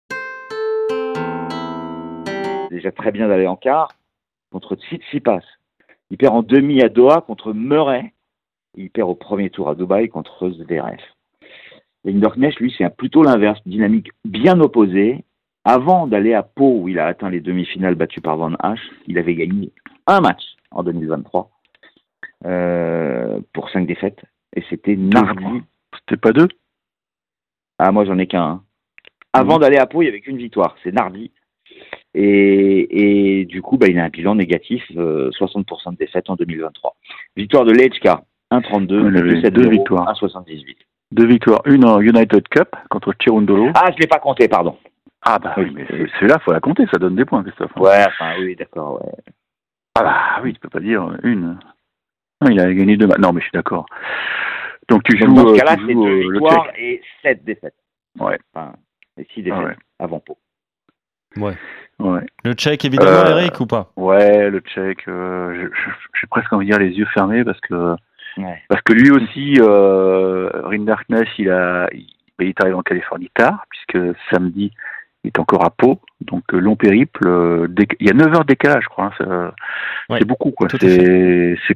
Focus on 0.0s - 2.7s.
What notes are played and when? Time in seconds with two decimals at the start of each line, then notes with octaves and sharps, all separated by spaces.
0.10 C5
0.50 A4
0.89 C4
1.15 E2
1.50 E4
2.26 G3
2.44 F#3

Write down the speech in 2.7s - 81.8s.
déjà très bien d'aller en quart contre Tsitsipas. Il perd en demi à Doha contre Murray. Et il perd au premier tour à Dubaï contre Zverev. Linderknecht, lui, c'est plutôt l'inverse, dynamique bien opposée. Avant d'aller à Pau, où il a atteint les demi-finales battues par Van Hache, il avait gagné un match en 2023 euh, pour cinq défaites. Et c'était mardi. C'était pas deux? Ah, moi, j'en ai qu'un. hein. Avant d'aller à Pau, il n'y avait qu'une victoire. C'est Nardi. Et, et du coup, bah, il a un bilan négatif, euh, 60% de défaites en 2023. Victoire de Lechka, 1,32. Ouais, il avait 2,70, deux victoires. 1,78. Deux victoires, une en United Cup contre Chirundolo. Ah, je ne l'ai pas compté, pardon. Ah bah oui, mais celui-là, faut la compter, ça donne des points, Christophe. Ouais, enfin, oui, d'accord, ouais. Ah bah oui, tu peux pas dire une. Non, il a gagné deux matchs. Non, mais je suis d'accord. Donc tu joues, dans ce euh, cas-là, tu c'est joues, deux euh, le victoires et sept défaites. Ouais. Enfin, et six défaites Ah ouais. avant Pau. Ouais. Ouais. Le tchèque, évidemment, Euh, Eric, ou pas? Ouais, le Tchèque, euh, je- je- j'ai presque envie de dire les yeux fermés parce que Ouais. parce que lui aussi, euh, Rinderknecht, il a, il, ben, il est arrivé en Californie tard puisque samedi est encore à Pau, donc euh, long périple. euh, il y a 9 heures de décalage, je crois. hein, c'est Ouais, beaucoup, quoi. C'est